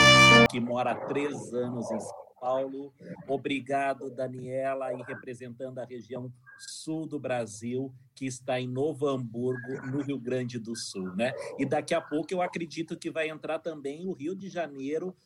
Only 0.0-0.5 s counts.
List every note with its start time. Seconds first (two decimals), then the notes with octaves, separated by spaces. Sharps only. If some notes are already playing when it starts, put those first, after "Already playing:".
Already playing: C2 D5
0.31 A#3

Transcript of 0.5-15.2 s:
que mora há três anos em São Paulo. Obrigado, Daniela, aí representando a região sul do Brasil, que está em Novo Hamburgo, no Rio Grande do Sul, né? E daqui a pouco eu acredito que vai entrar também o Rio de Janeiro,